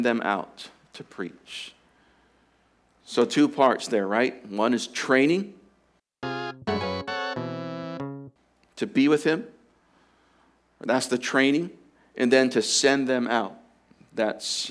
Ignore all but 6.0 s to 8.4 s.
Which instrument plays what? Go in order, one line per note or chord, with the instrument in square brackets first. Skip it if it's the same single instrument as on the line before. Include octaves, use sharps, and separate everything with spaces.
[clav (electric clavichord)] C3 [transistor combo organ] F4 G#4
[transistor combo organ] F#2 B5 C#6 [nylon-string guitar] G#3 D4 [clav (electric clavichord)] A3 F#5
[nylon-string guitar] C#4 B4 [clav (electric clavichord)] F5 G#5
[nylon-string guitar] C4 [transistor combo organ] A4 C#5 F#5
[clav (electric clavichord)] B2 [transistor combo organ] E3
[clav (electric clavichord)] C#3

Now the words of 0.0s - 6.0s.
them out to preach. So, two parts there, right? One is training